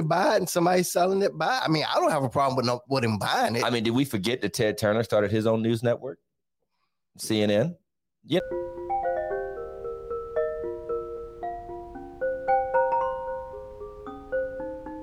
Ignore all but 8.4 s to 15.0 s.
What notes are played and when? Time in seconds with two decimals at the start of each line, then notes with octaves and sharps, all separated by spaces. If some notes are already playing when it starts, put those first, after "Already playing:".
Already playing: C5
8.51 F4
8.77 F4
8.90 G5
9.03 C5 F5
9.17 D#5
9.30 G4 C#5
9.57 A#4
9.84 A#4
10.10 A#4
10.36 A#4 D#5
10.64 F4
10.89 A#4
11.16 A#4
11.42 F4 F5
11.69 F4
11.95 C#4
12.21 C5
12.48 C5 G5
12.74 C5 A#5
12.92 A#5
13.01 C5 C6
13.27 C5
13.53 G#4
13.80 G#4
14.07 C#4 D#6
14.32 C5
14.60 D#4
14.86 D#4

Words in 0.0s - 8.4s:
to buy it, and somebody's selling it. Buy. I mean, I don't have a problem with no, with him buying it. I mean, did we forget that Ted Turner started his own news network, CNN? You